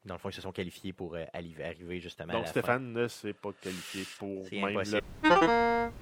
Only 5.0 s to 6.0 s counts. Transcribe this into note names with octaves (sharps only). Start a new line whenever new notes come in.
D#4
F3
G4
E3
A#3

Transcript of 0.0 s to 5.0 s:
Dans le fond, ils se sont qualifiés pour euh, arriver justement à Donc, la Stéphane ne s'est pas qualifié pour même impossible.